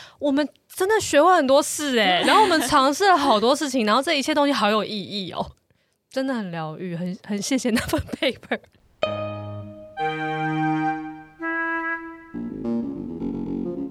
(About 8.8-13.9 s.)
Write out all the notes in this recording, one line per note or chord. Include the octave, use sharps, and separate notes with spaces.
G#2 D#5
D#3 G5
E4
A#1
G#1
A#2
C#2
G1
E2
F#1
F#1
F#1
F3
C#2